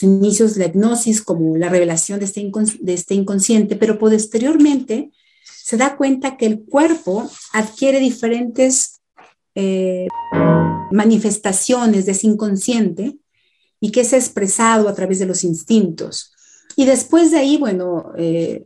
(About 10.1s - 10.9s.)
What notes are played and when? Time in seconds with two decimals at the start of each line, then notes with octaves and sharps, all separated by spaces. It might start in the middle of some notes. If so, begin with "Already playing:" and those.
Already playing: A#5
10.32 F#1 F#2 E3 G#3